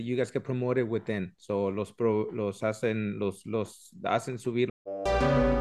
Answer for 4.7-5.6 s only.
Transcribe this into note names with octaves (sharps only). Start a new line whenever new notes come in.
G2
A#1 G3 G4
C#3 B3 C#4
G1